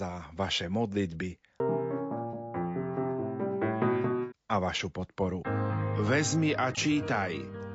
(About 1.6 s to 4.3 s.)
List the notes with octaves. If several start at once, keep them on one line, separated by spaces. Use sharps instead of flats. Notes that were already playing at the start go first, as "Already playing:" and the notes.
Already playing: C3 A#4
E3
C#4
A#2
A#2
F2
C3
C3
A2
G3
A2
B2
B2